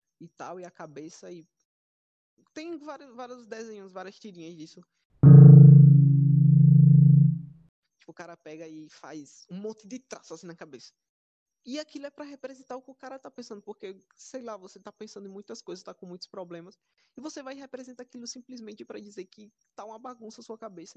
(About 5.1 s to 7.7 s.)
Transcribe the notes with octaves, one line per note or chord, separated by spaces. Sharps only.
C#3 E3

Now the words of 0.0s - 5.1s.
e tal, e a cabeça e tem vários, vários desenhos, várias tirinhas disso.